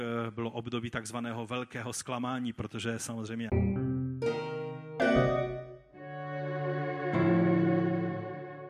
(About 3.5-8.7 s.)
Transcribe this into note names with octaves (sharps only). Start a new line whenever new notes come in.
F2 A#2 G3
C3
D#3 A#4
A#3 C4 F#4 D5 E5 F#6
G1 C3 D#5
D3 F#4 C#5
A2 F3 E4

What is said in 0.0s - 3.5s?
eh, bylo období takzvaného velkého zklamání, protože samozřejmě